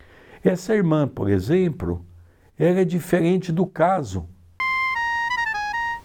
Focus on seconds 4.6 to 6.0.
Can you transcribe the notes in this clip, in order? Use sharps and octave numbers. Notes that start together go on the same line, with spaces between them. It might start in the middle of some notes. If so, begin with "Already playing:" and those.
Already playing: C6
A#5
B5
A#5
A5
G#5
A#5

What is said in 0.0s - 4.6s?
Essa irmã, por exemplo, era diferente do caso